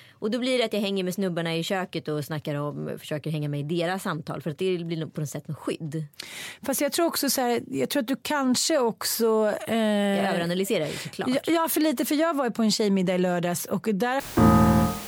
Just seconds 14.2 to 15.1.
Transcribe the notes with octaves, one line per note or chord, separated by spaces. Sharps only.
E1 A2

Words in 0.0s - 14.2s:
Och då blir det att jag hänger med snubbarna i köket och snackar om, försöker hänga med i deras samtal. För att det blir på något sätt en skydd. Fast jag tror också så här, jag tror att du kanske också... Eh, jag överanalyserar ju såklart. Ja, ja, för lite, för jag var ju på en tjejmiddag i lördags och där